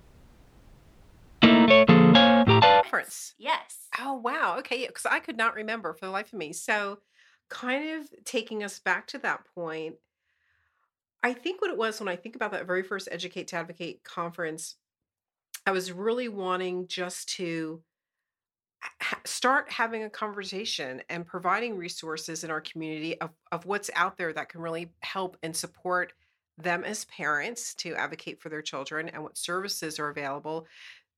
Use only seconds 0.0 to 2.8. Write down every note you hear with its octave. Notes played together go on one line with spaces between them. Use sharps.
A3 A#3 D#4 E4
A3 C#5
D3 F3 A#3 G#4 A4
A#3 C5 C#5 F5 G#5
A2 A3 G4 A#5
B4 D5 F5 A5